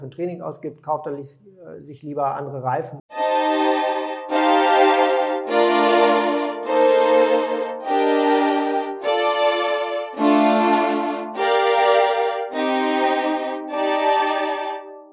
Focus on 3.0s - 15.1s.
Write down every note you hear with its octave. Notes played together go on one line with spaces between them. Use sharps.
D#4 G4 C5 D#5 A5
D#4 G4 C5 F5 A5
A3 D4 F4 A#4 D5
A#3 D#4 A4 C5
D4 G4 A#4 D#5 G5
F4 A4 D5
A3 D4 F4
G4 A#4 D5 F5
C4 D#4 G4
D#4 G4 D5 A5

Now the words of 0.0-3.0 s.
für ein Training ausgibt, kauft er sich lieber andere Reifen